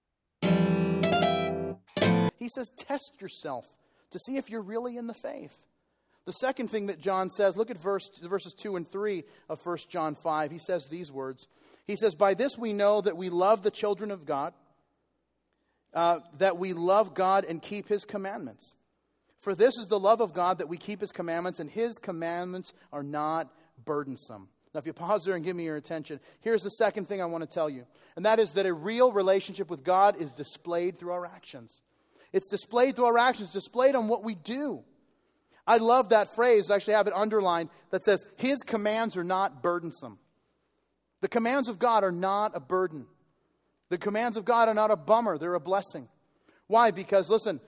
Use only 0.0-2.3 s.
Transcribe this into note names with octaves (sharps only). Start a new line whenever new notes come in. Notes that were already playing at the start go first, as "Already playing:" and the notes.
F2 E3 G3
E5
F5
E5 G5
D5
A2 F3 B3 C5 E5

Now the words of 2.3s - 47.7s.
He says, test yourself to see if you're really in the faith. The second thing that John says, look at verse, verses 2 and 3 of 1 John 5. He says these words He says, By this we know that we love the children of God, uh, that we love God and keep his commandments. For this is the love of God that we keep his commandments, and his commandments are not burdensome. Now, if you pause there and give me your attention, here's the second thing I want to tell you, and that is that a real relationship with God is displayed through our actions. It's displayed through our actions, displayed on what we do. I love that phrase. I actually have it underlined that says, His commands are not burdensome. The commands of God are not a burden. The commands of God are not a bummer, they're a blessing. Why? Because, listen,